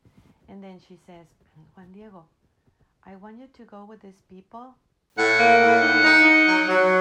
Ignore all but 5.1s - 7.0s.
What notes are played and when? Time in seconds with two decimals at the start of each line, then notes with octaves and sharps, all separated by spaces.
5.17 A2 F#5
5.39 A#3
5.61 A2
5.83 D#4
6.04 D#4
6.25 D#4
6.47 F#3
6.69 F#3